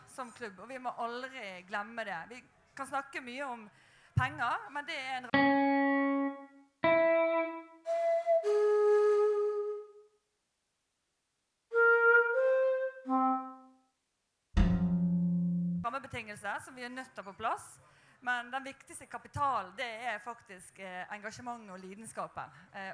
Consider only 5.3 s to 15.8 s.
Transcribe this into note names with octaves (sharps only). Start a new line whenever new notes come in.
C#4
E4
E5
G#4
A#4
C5
C4
F#2 F3